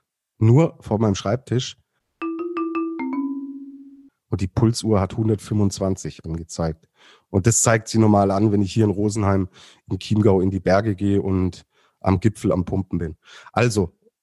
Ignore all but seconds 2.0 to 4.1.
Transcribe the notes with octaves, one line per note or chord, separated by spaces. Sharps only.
E4
F4
E4
E4
C4
C#4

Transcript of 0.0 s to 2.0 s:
nur vor meinem Schreibtisch